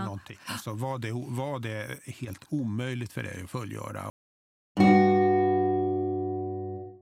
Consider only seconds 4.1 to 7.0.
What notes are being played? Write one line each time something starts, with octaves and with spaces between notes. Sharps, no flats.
G2 F#4